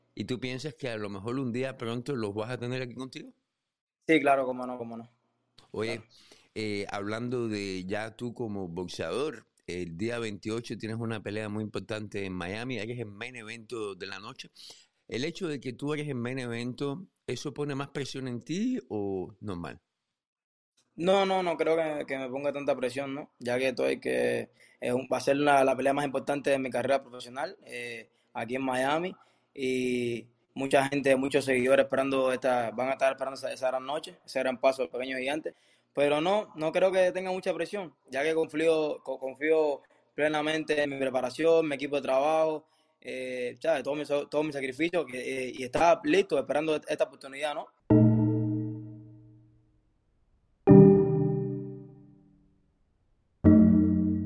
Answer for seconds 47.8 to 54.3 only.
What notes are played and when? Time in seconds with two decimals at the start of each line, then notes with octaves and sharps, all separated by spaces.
47.90 A#2 A3 D#4 A4
50.67 C3 D#3 G3 D4 G4
53.44 F#2 F#3 A3 D#4